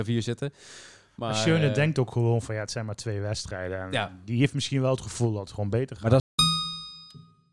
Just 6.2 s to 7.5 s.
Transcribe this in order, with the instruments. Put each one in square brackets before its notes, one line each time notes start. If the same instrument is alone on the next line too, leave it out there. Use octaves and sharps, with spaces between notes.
[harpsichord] D#6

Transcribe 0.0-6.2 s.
eh, vier zitten. Maar, Schöne eh, denkt ook gewoon van ja, het zijn maar twee wedstrijden. En Ja. Die heeft misschien wel het gevoel dat het gewoon beter gaat. Maar dat